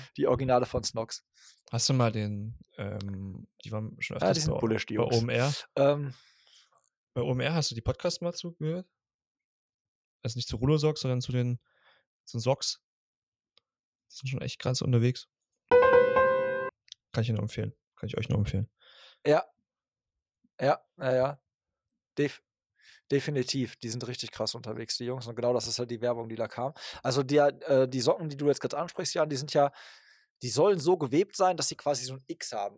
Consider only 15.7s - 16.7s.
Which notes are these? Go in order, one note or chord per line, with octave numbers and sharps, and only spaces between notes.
B4
C5
B4
C5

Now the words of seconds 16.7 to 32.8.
Kann ich nur empfehlen. Kann ich euch nur empfehlen. Ja. Ja, ja, ja. Def definitiv, die sind richtig krass unterwegs, die Jungs. Und genau das ist halt die Werbung, die da kam. Also die, äh, die Socken, die du jetzt gerade ansprichst, Jan, die sind ja, die sollen so gewebt sein, dass sie quasi so ein X haben.